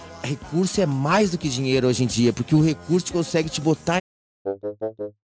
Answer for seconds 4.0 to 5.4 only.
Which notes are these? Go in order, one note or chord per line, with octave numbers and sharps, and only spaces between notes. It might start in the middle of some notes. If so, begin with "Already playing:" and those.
G2
G#2
A2
G#2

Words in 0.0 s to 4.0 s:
recurso é mais do que dinheiro hoje em dia, porque o recurso consegue te botar